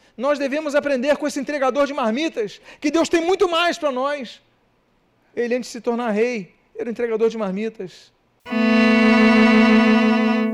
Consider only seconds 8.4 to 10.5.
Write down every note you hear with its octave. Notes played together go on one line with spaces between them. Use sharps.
A3 B3